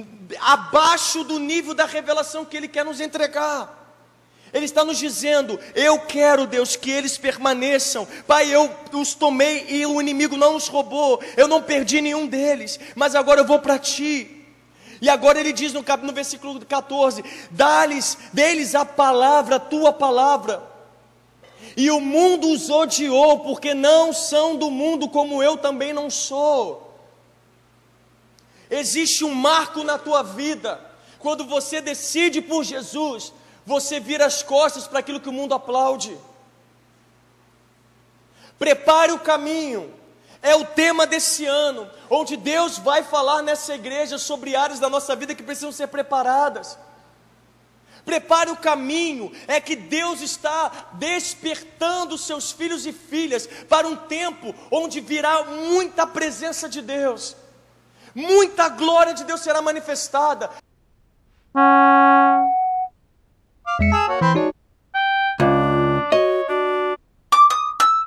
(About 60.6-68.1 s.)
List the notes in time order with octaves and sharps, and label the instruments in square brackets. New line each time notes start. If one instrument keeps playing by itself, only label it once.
[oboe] C#4 [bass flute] F#5
[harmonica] F5 D6
[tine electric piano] E2 G#3 C#7 [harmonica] E5
[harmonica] G#4 E6 [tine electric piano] A5
[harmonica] A#3 F#4 C#5
[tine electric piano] E3 [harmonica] C4 B5 C6
[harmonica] G#3 D4 C#5 [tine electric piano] D#4 F#4 D5
[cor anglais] G5
[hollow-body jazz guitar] C#2 [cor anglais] D4 [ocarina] F4
[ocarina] F#4 [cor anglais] C#5 [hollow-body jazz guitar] D#5
[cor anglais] D4 [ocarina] F#4
[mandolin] D6
D#6
E6